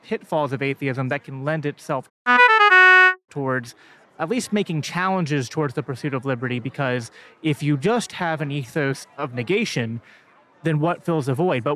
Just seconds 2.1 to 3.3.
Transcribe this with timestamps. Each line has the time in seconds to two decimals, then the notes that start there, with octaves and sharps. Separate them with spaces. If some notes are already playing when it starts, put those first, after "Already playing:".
2.27 B3
2.37 B4
2.48 A4
2.59 G#4
2.70 F#4